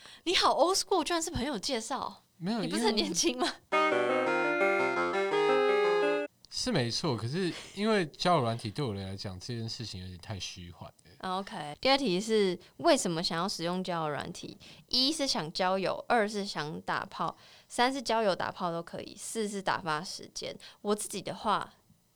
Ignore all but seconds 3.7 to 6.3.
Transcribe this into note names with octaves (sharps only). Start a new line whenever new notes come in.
G3 D#4
B2 D4
C4 D#4
D#3 F4
D4
G3
C3
F2
G3
D#3 G#4
C4
G3
F3
D4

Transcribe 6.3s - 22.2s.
是没错，可是因为交友软体对我来讲，这件事情有点太虚幻了。OK，第二题是为什么想要使用交友软体？一是想交友，二是想打炮，三是交友打炮都可以，四是打发时间。我自己的话，